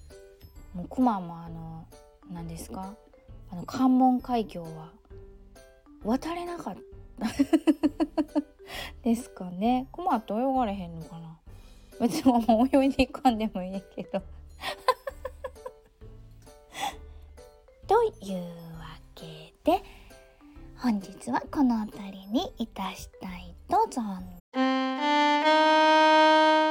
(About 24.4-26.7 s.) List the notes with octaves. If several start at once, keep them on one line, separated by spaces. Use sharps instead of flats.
C4
D4
D#4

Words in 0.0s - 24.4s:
もう熊もあの何ですかあの関門海峡は渡れなかった。ですかね。熊って泳がれへんのかな。別にもう泳いでいかんでもいいけど。というわけで本日はこの辺りにいたしたいと存